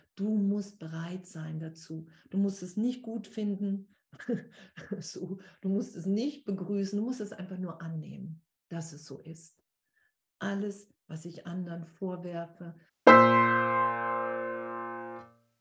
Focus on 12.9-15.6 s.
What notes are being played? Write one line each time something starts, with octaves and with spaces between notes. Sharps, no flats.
A#2 C5 C6 E6 B6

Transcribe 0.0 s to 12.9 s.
du musst bereit sein dazu. Du musst es nicht gut finden, so, du musst es nicht begrüßen, du musst es einfach nur annehmen, dass es so ist. Alles, was ich anderen vorwerfe,